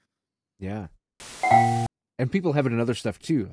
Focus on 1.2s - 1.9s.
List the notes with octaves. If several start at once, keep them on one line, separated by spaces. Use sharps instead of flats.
F#5
A#2 F5 G5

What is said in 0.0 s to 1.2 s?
Yeah.